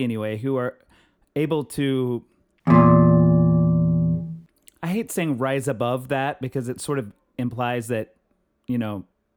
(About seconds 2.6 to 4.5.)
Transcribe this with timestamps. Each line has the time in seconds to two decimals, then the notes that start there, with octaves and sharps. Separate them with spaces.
2.67 E2 A#2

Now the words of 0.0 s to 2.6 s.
anyway who are able to